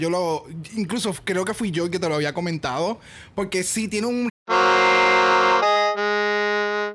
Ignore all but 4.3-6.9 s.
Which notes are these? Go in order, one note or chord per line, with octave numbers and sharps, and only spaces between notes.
F#3 A#3 C5
G#4 D#5
G#3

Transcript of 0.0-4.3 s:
yo lo. Incluso creo que fui yo el que te lo había comentado. Porque sí tiene un